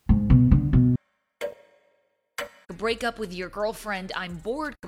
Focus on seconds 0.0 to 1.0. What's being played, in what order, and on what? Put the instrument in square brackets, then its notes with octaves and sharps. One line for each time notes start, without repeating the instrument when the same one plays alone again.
[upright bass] G#2
B2
D3
B2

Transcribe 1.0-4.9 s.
Break up with your girlfriend, I'm bored.